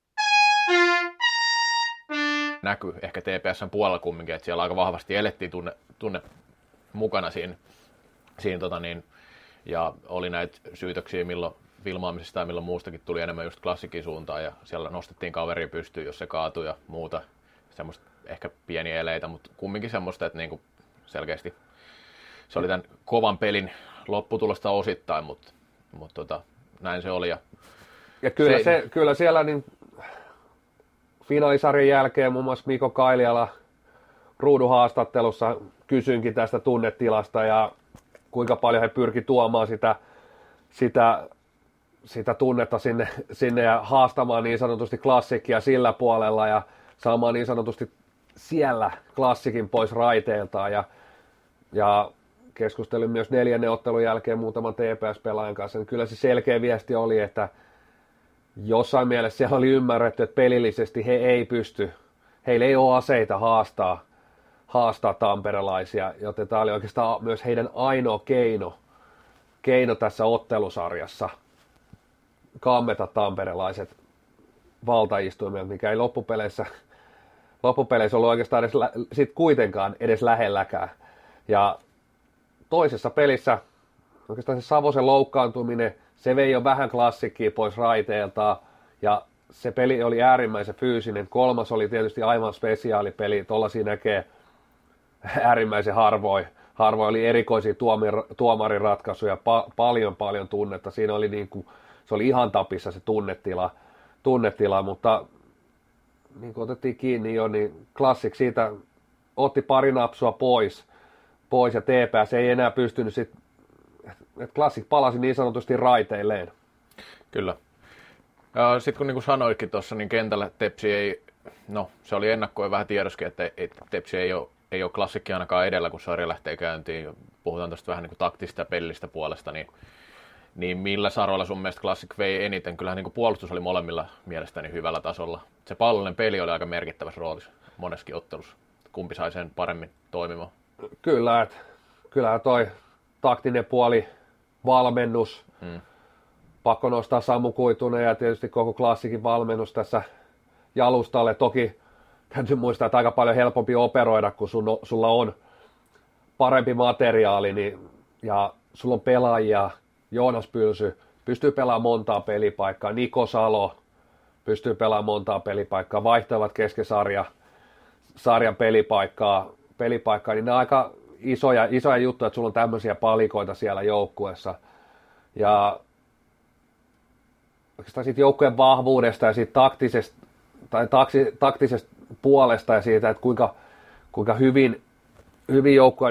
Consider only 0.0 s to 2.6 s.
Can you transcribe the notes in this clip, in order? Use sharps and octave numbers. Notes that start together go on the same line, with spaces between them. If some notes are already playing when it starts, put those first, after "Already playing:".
G#5
F4
A#5
D4